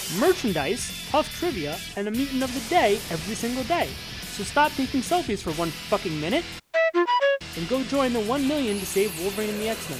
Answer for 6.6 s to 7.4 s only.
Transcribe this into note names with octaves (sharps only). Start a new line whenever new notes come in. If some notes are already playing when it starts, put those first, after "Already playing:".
E5
F4
B5
C#5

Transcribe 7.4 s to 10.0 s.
and go join the 1 million to save Wolverine and the X-Men.